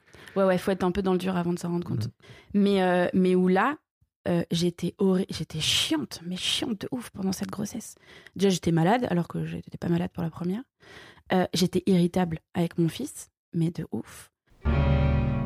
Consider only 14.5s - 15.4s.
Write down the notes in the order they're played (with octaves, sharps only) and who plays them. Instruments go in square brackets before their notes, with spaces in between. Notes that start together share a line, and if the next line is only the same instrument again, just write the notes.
[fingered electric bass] D#1 A#2 [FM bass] D2 [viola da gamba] C#3 G3